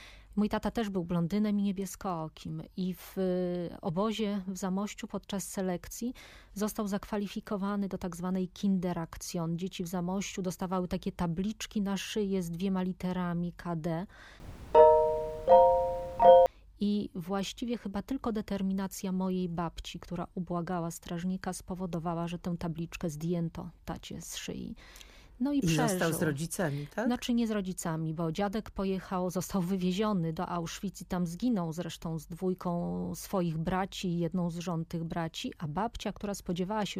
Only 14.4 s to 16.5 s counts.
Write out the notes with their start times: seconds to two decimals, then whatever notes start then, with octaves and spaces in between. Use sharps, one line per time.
14.75 A#4 D#5 A#5
15.48 C5 F5 A#5
16.20 C5 F5 A#5